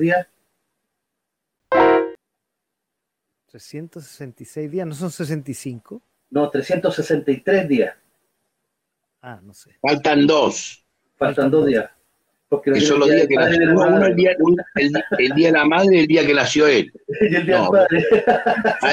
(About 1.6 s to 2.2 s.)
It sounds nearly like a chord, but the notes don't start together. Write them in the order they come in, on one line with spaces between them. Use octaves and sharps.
C5 E4 F#4 A#4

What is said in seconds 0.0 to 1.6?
días?